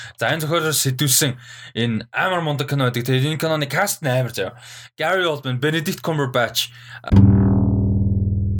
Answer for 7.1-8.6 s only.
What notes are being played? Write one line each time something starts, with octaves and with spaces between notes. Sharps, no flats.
D#1 G2